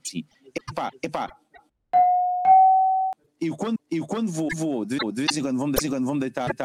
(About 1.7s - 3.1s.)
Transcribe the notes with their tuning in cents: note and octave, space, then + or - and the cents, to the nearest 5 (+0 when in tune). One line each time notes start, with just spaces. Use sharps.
F#5 -40
F#5 +45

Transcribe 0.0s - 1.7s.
assim. Epá, epá,